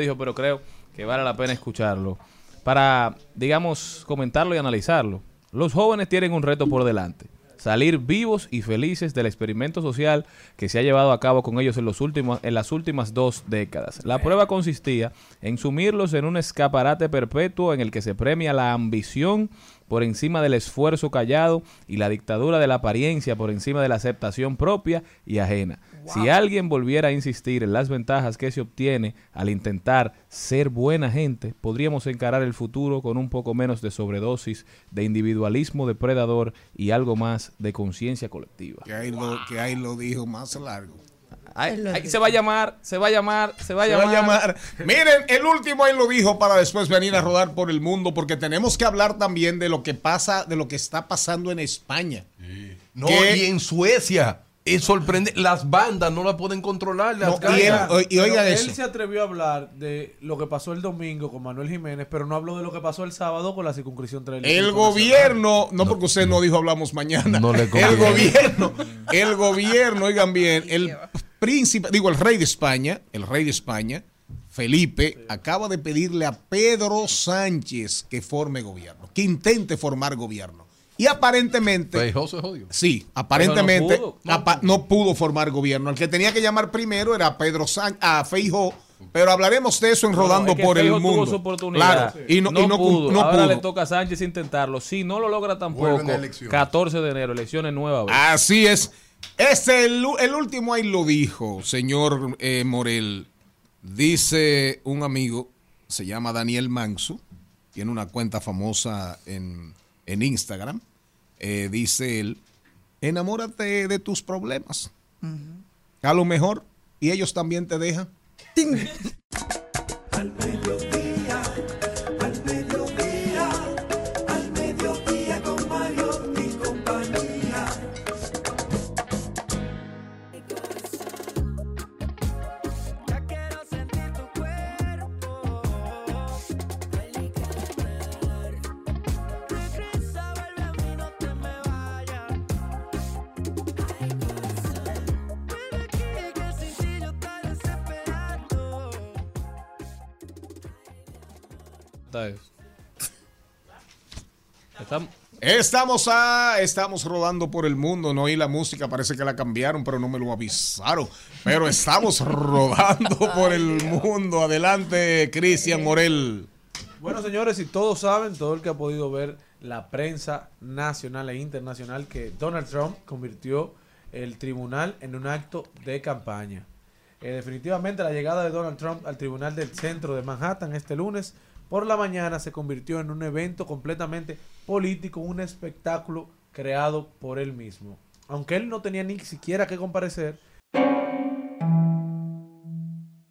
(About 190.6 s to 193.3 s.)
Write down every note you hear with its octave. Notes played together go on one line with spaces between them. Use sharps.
C4 C#4 C5 D5 F#5
E3